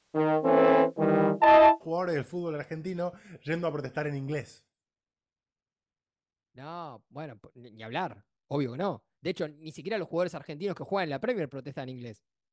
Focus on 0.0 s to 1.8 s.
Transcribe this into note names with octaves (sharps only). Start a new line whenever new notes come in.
D#3
E3 A#3 C4 C#4 A4 B4
D#3 E3 G3
E4 D#5 A5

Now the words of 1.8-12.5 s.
jugadores del fútbol argentino yendo a protestar en inglés. No, bueno, ni hablar. Obvio que no. De hecho, ni siquiera los jugadores argentinos que juegan en la Premier protestan en inglés.